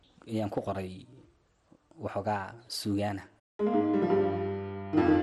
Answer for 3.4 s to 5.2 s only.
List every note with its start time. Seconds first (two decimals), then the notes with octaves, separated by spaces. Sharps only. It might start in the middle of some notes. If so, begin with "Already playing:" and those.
3.59 G#3
3.66 A#3
3.73 G#2 G#3
3.93 G3
4.02 F3
4.10 G2 G3
4.93 D#3
4.97 F2 F3
5.07 D#3